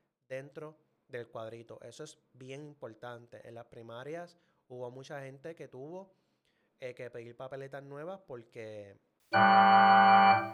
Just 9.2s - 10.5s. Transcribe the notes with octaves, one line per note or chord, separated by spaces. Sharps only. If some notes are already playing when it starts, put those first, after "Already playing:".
A2 G3 G5 F#6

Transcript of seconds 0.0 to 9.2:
dentro del cuadrito. Eso es bien importante. En las primarias hubo mucha gente que tuvo eh, que pedir papeletas nuevas porque